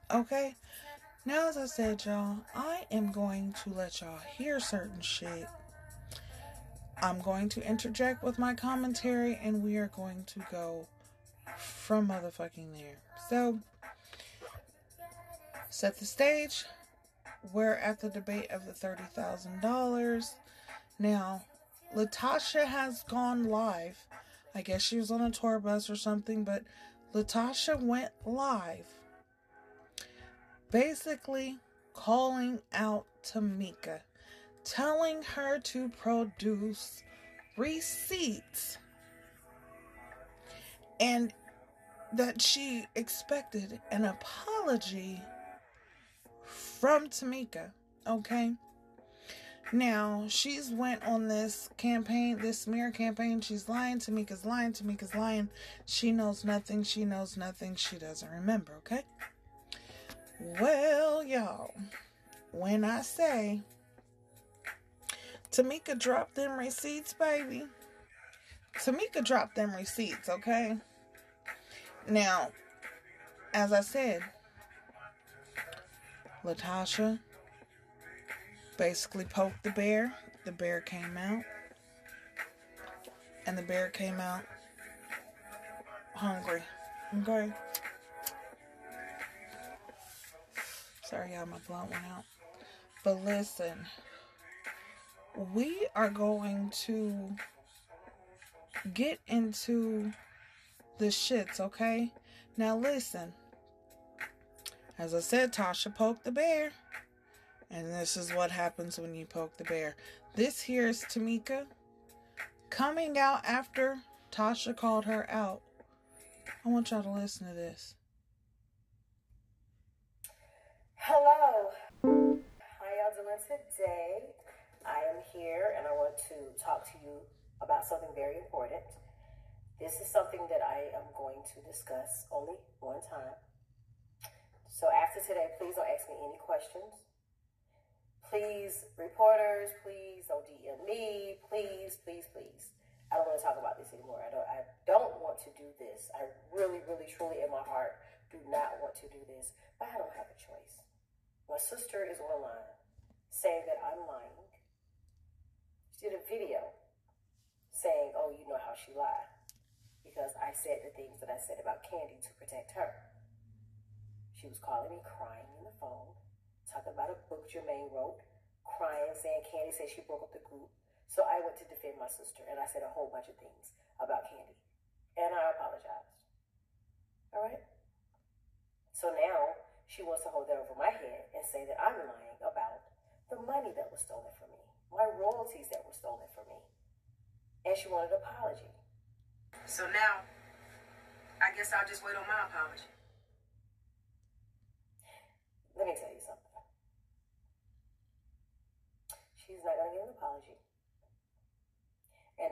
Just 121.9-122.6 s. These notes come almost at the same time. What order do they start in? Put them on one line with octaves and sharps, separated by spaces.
C4 A4 D4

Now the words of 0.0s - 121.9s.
Okay? Now, as I said, y'all, I am going to let y'all hear certain shit I'm going to interject with my commentary and we are going to go from motherfucking there. So, set the stage. We're at the debate of the $30,000. Now, LaTocha has gone live. I guess she was on a tour bus or something, but LaTocha went live. Basically, calling out Tamika telling her to produce receipts and that she expected an apology from Tamika. Okay. Now she's went on this campaign, this smear campaign. She's lying. Tamika's lying. Tamika's lying. She knows nothing. She knows nothing. She doesn't remember. Okay. Well, y'all, when I say Tamika dropped them receipts, baby. Tamika dropped them receipts, okay? Now, as I said, LaTocha basically poked the bear. The bear came out. And the bear came out hungry. Okay? Sorry, y'all, my blunt went out. But listen we are going to get into the shits, okay? Now listen. As I said, Tasha poked the bear. And this is what happens when you poke the bear. This here is Tamika coming out after Tasha called her out. I want y'all to listen to this. Hello.